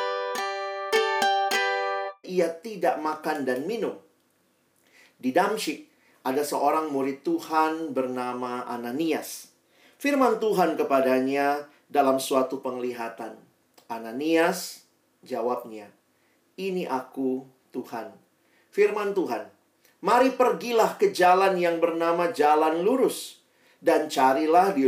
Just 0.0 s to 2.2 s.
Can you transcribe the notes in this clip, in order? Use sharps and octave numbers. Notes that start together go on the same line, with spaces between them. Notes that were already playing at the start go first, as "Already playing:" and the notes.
Already playing: G4 B4 D5 B5
G4 D5
G4 A4 D5 A5
G5
G4 B4 D5 G5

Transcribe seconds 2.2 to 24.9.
ia tidak makan dan minum. Di Damsyik ada seorang murid Tuhan bernama Ananias. Firman Tuhan kepadanya dalam suatu penglihatan. Ananias jawabnya, "Ini aku, Tuhan." Firman Tuhan, "Mari pergilah ke jalan yang bernama Jalan Lurus dan carilah di